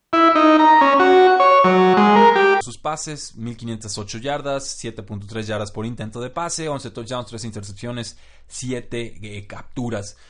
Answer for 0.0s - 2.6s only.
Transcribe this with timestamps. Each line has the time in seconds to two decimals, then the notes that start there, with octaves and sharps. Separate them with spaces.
0.13 E4
0.35 D#4
0.59 A#5
0.81 C#4
1.00 F#4
1.40 C#5
1.64 F#3
1.97 G#3
2.16 A#4
2.36 G4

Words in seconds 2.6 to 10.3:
sus pases, 1508 yardas, 7.3 yardas por intento de pase, 11 touchdowns, 3 intercepciones, 7 eh, capturas.